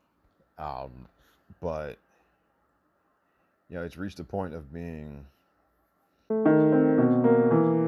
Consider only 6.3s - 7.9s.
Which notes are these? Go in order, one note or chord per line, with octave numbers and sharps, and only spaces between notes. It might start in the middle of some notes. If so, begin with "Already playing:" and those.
Already playing: A3
D#3
C4
B2
A#3
E3